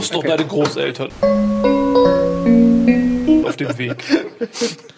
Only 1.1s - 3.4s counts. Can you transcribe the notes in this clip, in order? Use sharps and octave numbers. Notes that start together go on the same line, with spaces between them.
G#3 C#5
C#4 B4
B4
F3 C#5
A#3
B3
D#4